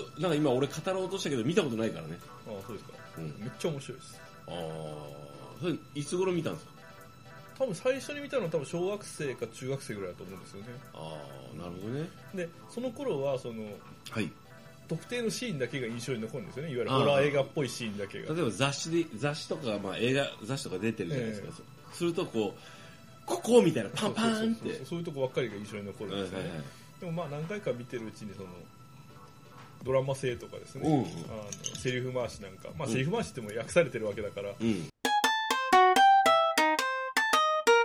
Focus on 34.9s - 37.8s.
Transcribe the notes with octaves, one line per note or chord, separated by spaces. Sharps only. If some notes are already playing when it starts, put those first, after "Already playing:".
G#5
A5
C5
F#4
G5
E5
D#4
C5
A5
D#5
A#4